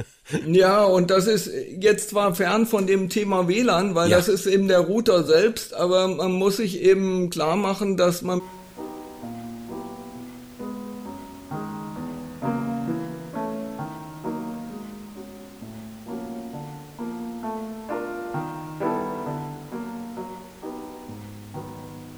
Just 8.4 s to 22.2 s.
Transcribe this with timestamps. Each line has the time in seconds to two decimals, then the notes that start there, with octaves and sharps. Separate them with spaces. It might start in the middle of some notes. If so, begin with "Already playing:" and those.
Already playing: F#3
8.77 B3 D#4 G4
9.22 A#2
9.68 F#3 B3 E4 G4
10.14 B2
10.59 G#3 B3
11.05 F#2
11.51 D#3 G#3
11.96 E2
12.42 C#3 F#3 A#3
12.88 E3
13.33 A3 C#4
13.79 D#3
14.24 F#3 A#3 D#4
14.70 G#3
15.15 C#4 F#4
15.61 A2
16.06 F3 A#3 C#4 F#4
16.53 D3
16.98 F3 A#3
17.43 A3
17.89 D4 F4 A#4
18.34 D#3
18.80 G3 B3 E4 A4
19.26 D3
19.72 F#3 A#3
20.17 F#3
20.62 B3 D#4 G4
21.08 G#2
21.54 D#3 F#3 B3